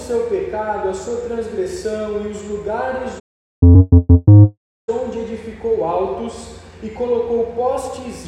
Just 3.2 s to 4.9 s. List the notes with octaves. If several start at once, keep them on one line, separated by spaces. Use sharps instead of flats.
F2
F#2
F2
F2
G#2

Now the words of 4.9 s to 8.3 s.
onde edificou altos e colocou postes